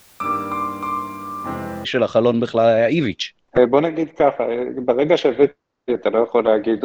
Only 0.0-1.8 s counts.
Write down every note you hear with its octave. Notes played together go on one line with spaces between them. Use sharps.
G2 D#3 G3 A#3 D6 E6
C6 D6
C6 D6
F2 C3 E3 G#3 C4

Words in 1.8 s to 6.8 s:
של החלון בכלל היה איביץ'. בוא נגיד ככה, ברגע שהבאת אתה לא יכול להגיד